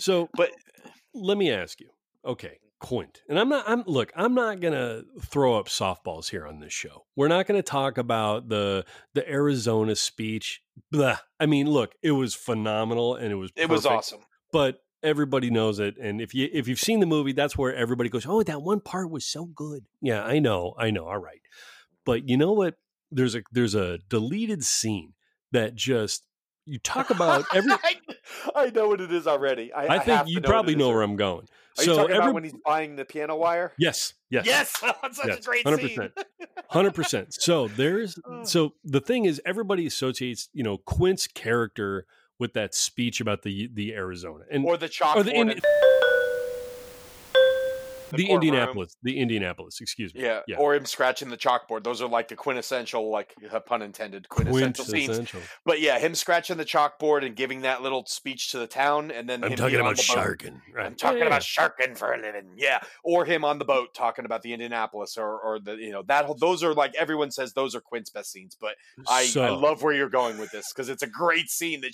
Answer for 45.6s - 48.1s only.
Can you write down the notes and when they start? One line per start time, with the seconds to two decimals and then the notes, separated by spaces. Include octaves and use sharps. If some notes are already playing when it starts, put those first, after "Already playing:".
45.64 D5
45.82 C5
46.02 B4
47.35 C5